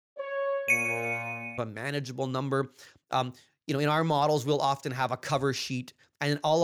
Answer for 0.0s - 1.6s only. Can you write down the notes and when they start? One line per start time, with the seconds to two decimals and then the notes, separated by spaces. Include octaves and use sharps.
0.18 C#5
0.68 A#2 C#7 D#7